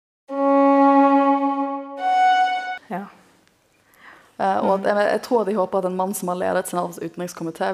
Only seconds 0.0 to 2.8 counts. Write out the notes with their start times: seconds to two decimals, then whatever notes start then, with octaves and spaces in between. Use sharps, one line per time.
0.33 C#4
2.00 F#5